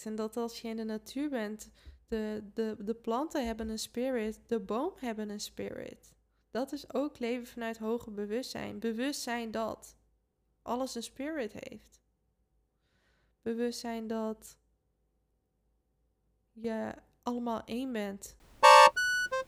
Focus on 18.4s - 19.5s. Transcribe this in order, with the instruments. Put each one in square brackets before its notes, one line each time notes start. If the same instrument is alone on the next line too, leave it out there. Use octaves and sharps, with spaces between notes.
[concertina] C5 D5 A5 A#5 C#6
F#6
C5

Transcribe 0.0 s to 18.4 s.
En dat als je in de natuur bent, de, de, de planten hebben een spirit, de boom hebben een spirit. Dat is ook leven vanuit hoger bewustzijn. Bewustzijn dat alles een spirit heeft. Bewustzijn dat je allemaal één bent.